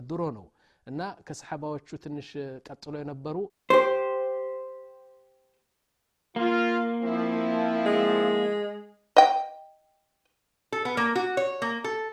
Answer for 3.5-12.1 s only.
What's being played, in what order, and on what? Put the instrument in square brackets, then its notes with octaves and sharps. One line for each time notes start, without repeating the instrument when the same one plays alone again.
[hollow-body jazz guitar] G4 C5
[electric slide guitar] A#3 [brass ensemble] F4
[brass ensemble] F3 C4 E4
[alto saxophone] G#3
[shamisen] D#5 G5
[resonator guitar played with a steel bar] A4
B3
A#3
F#4
C#5
A#3
A4